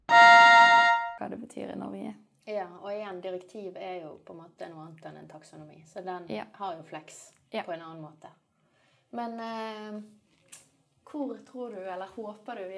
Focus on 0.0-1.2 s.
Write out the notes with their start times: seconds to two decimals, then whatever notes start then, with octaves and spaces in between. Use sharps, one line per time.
0.11 F5 A#5